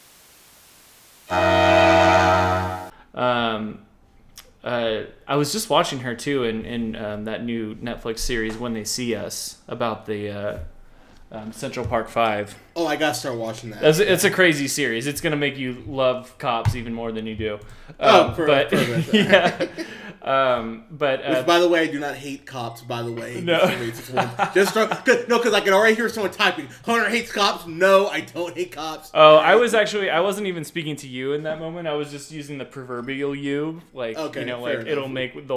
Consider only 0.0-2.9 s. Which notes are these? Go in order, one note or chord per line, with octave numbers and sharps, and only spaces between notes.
F#2 E4 D#5